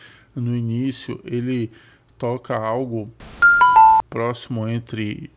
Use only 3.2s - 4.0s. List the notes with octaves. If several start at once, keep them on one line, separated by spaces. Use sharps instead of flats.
F6
B5
A5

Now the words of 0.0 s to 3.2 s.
No início, ele toca algo